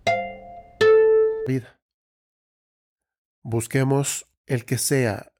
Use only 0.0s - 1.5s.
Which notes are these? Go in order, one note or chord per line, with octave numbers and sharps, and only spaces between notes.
F5
A4